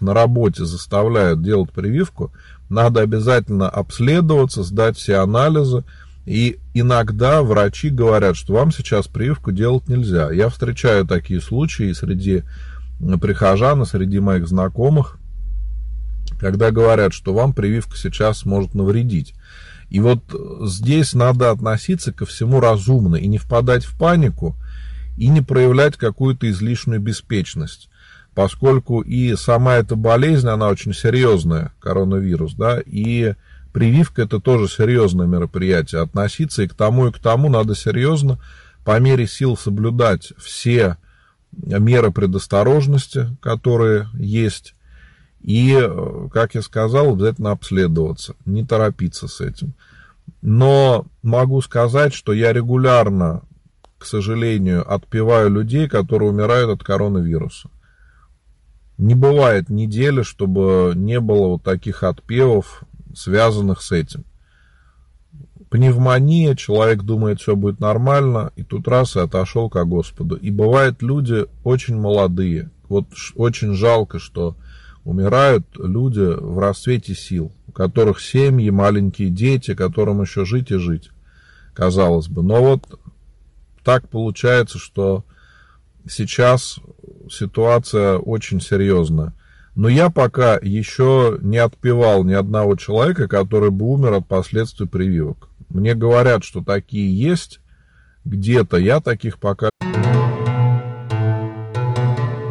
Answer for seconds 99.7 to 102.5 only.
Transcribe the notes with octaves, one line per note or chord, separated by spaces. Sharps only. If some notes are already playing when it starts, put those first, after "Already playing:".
F#3
A2
B2
D3
B2
A2
B2
B2
D3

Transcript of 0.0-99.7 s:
на работе заставляют делать прививку, надо обязательно обследоваться, сдать все анализы. И иногда врачи говорят, что вам сейчас прививку делать нельзя. Я встречаю такие случаи среди прихожан, и среди моих знакомых, когда говорят, что вам прививка сейчас может навредить. И вот здесь надо относиться ко всему разумно и не впадать в панику, и не проявлять какую-то излишнюю беспечность поскольку и сама эта болезнь, она очень серьезная, коронавирус, да, и прививка это тоже серьезное мероприятие. Относиться и к тому, и к тому надо серьезно, по мере сил соблюдать все меры предосторожности, которые есть. И, как я сказал, обязательно обследоваться, не торопиться с этим. Но могу сказать, что я регулярно, к сожалению, отпеваю людей, которые умирают от коронавируса. Не бывает недели, чтобы не было вот таких отпевов, связанных с этим. Пневмония, человек думает, все будет нормально, и тут раз и отошел ко Господу. И бывают люди очень молодые. Вот очень жалко, что умирают люди в расцвете сил, у которых семьи, маленькие дети, которым еще жить и жить, казалось бы. Но вот так получается, что сейчас ситуация очень серьезная. Но я пока еще не отпевал ни одного человека, который бы умер от последствий прививок. Мне говорят, что такие есть где-то. Я таких пока